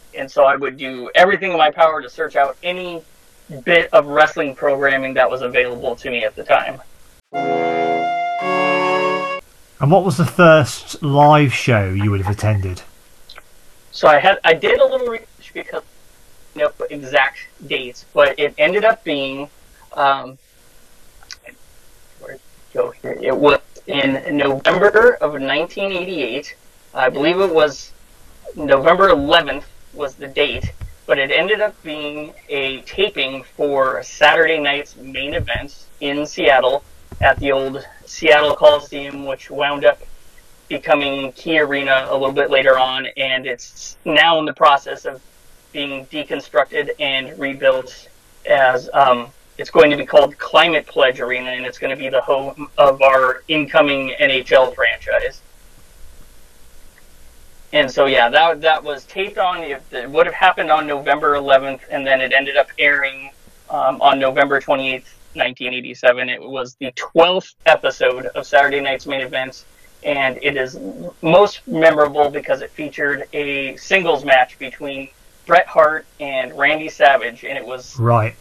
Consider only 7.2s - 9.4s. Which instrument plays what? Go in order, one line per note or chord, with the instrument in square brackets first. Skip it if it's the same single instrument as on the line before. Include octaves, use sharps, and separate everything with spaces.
[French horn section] E2 C#3 [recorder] F5
[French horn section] D3 F#3 [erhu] C#5